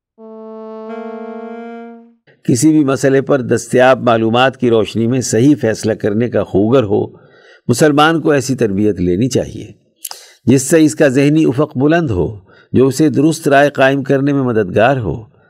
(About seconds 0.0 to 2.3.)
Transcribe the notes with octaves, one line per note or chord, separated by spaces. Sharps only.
A3
A#3